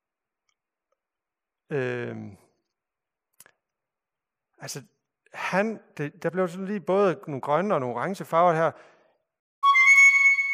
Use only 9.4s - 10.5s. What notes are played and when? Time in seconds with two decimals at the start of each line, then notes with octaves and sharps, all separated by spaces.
9.63 C#6
9.74 C7
9.85 C#7
9.96 C#7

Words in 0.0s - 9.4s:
Øh, altså, han, det, der blev sådan lige både nogle grønne og nogle orange farver her.